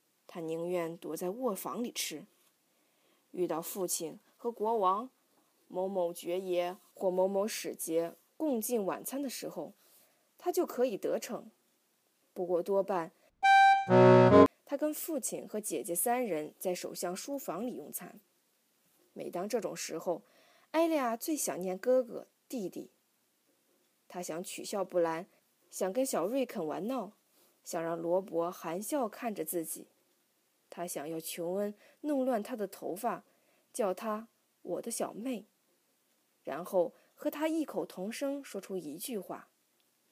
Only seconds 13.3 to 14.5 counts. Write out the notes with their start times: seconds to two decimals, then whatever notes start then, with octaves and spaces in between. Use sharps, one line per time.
13.44 G5
13.89 B2 F#3
14.29 F#2 G#3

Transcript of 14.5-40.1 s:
他跟父亲和姐姐三人在首相书房里用餐。每当这种时候，艾利亚最想念哥哥弟弟。他想取笑布兰，想跟小瑞肯玩闹，想让罗伯含笑看着自己。他想要琼恩弄乱他的头发，叫他我的小妹，然后和他异口同声说出一句话。